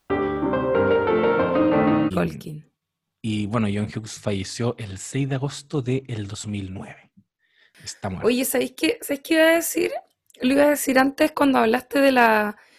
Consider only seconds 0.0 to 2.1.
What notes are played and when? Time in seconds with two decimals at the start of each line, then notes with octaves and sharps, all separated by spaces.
0.10 D2 G4
0.42 C3 G3
0.53 C5
0.75 G2 A#4
0.91 A#4
1.06 F3 A3 A4
1.23 A#4
1.39 F2 C5
1.55 D#4
1.71 D#3 A3 D4
1.87 D#4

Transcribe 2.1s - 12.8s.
Culkin. Y bueno, John Hughes falleció el 6 de agosto del 2009. Está muerto. Oye, ¿sabéis qué, ¿sabéis qué iba a decir? Lo iba a decir antes cuando hablaste de la,